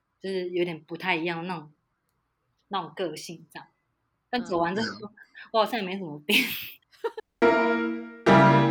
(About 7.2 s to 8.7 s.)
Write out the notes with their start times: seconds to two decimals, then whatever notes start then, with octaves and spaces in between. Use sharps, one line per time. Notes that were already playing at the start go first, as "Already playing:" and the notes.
7.42 A#3 E4 A#4
8.26 C#3 G3 A#3 E4 G4